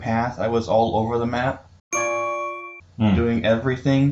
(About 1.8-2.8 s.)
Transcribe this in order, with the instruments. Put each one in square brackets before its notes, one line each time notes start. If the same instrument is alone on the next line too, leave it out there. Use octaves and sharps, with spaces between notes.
[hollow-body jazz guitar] F4 D5 G#5 [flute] C#6 [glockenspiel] D7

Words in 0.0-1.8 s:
path. I was all over the map,